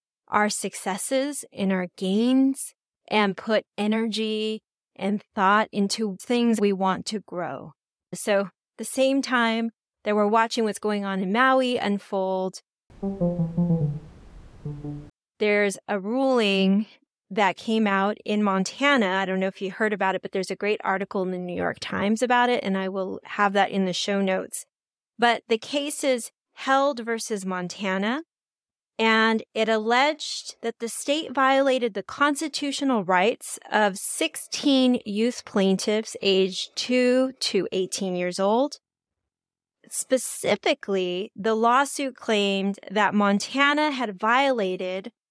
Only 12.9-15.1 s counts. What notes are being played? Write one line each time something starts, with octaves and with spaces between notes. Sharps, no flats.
G3
F3
E3
F3
E3
D3
D3
D3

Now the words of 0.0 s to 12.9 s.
our successes and our gains and put energy and thought into things we want to grow. So the same time that we're watching what's going on in Maui unfold,